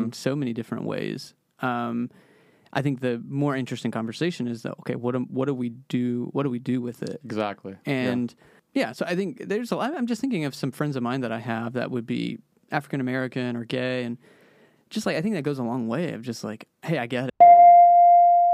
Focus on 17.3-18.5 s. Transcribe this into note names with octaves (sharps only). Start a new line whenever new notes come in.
F5